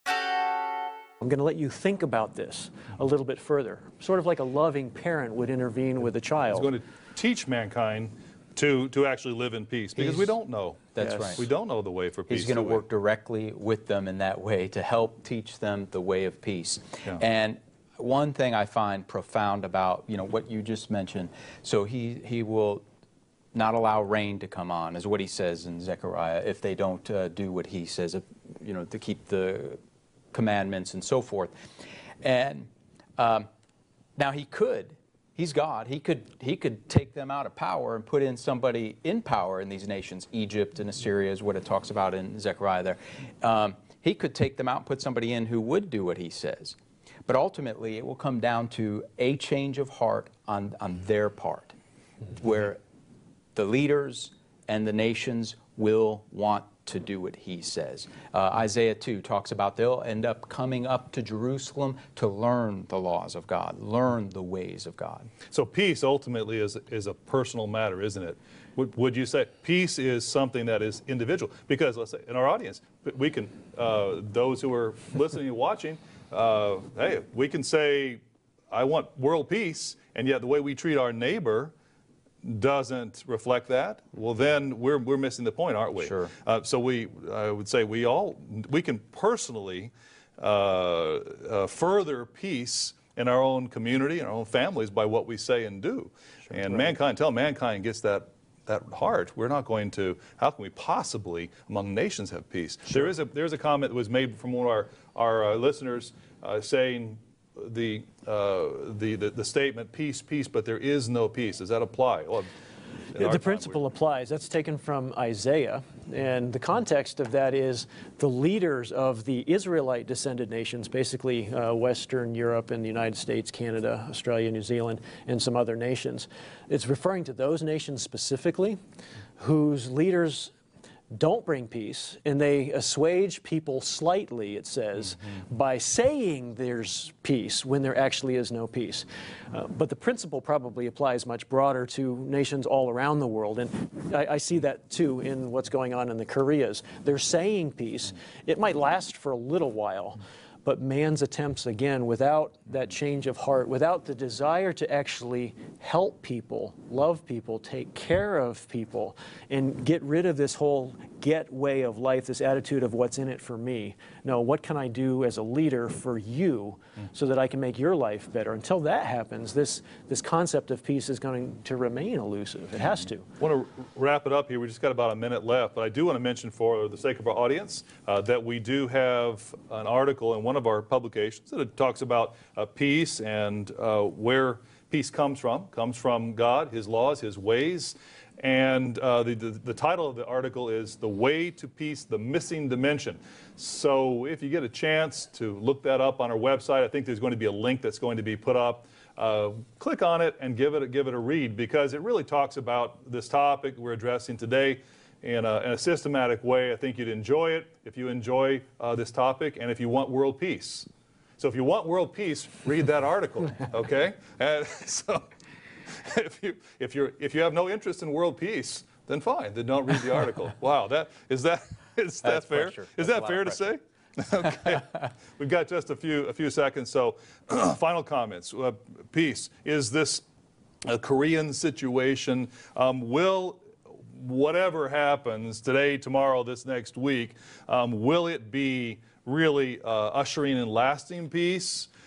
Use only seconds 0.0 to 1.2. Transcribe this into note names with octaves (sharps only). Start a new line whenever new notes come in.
C#4 F#4 G4 A4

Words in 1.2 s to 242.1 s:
I'm going to let you think about this a little bit further. Sort of like a loving parent would intervene with a child. He's going to teach mankind to, to actually live in peace because we don't know. That's Yes. right. We don't know the way for peace. He's going to do we? work directly with them in that way to help teach them the way of peace. Yeah. And one thing I find profound about you know what you just mentioned. So he he will not allow rain to come on, is what he says in Zechariah. If they don't uh, do what he says, if, you know, to keep the commandments and so forth. And um, now he could. He's God. He could he could take them out of power and put in somebody in power in these nations. Egypt and Assyria is what it talks about in Zechariah. There, um, he could take them out and put somebody in who would do what he says. But ultimately, it will come down to a change of heart on on their part, where the leaders and the nations will want to do what he says. Uh, Isaiah 2 talks about they'll end up coming up to Jerusalem to learn the laws of God, learn the ways of God. So peace ultimately is, is a personal matter, isn't it? Would, would you say peace is something that is individual? Because let's say in our audience, we can, uh, those who are listening and watching, uh, hey, we can say, I want world peace, and yet the way we treat our neighbor doesn't reflect that, well, then we're, we're missing the point, aren't we? Sure. Uh, so we, I would say we all, we can personally uh, uh, further peace in our own community and our own families by what we say and do. and mankind, until mankind gets that, that heart, we're not going to, how can we possibly among nations have peace? There is a, there's a comment that was made from one of our, our uh, listeners uh, saying, the, uh, the, the, the statement, peace, peace, but there is no peace. Does that apply? Well, The principle applies. That's taken from Isaiah. And the context of that is the leaders of the Israelite descended nations, basically uh, Western Europe and the United States, Canada, Australia, New Zealand, and some other nations. It's referring to those nations specifically whose leaders don't bring peace and they assuage people slightly, it says, mm-hmm. by saying there's peace when there actually is no peace. Uh, but the principle probably applies much broader to nations all around the world. And I, I see that too in what's going on in the Koreas. They're saying peace. Mm-hmm. It might last for a little while. Mm-hmm. But man's attempts, again, without that change of heart, without the desire to actually help people, love people, take care of people, and get rid of this whole get way of life, this attitude of what's in it for me. No, what can I do as a leader for you so that I can make your life better? Until that happens, this, this concept of peace is going to remain elusive. It has to. I want to wrap it up here. We just got about a minute left, but I do want to mention for the sake of our audience uh, that we do have an article in one of our publications that talks about uh, peace and uh, where peace comes from. Comes from God, His laws, His ways. And uh, the, the, the title of the article is The Way to Peace, the Missing Dimension. So if you get a chance to look that up on our website, I think there's going to be a link that's going to be put up. Uh, click on it and give it, a, give it a read because it really talks about this topic we're addressing today in a, in a systematic way. I think you'd enjoy it if you enjoy uh, this topic and if you want world peace. So if you want world peace, read that article, okay? And so if you if you if you have no interest in world peace, then fine, then don't read the article. wow, that is that is that fair? pressure. Is That's that fair to say? okay, we've got just a few a few seconds. So, final comments. Uh, peace is this a Korean situation? Um, will whatever happens today, tomorrow, this next week, um, will it be really uh, ushering in lasting peace?